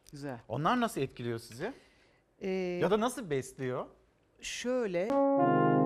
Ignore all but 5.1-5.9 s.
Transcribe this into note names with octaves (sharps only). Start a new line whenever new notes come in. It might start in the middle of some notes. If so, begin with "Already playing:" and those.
Already playing: C#4
C3 D#3 G#3 C4 F4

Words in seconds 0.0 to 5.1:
Güzel. onlar nasıl etkiliyor sizi? Ee, Ya da nasıl besliyor? Şöyle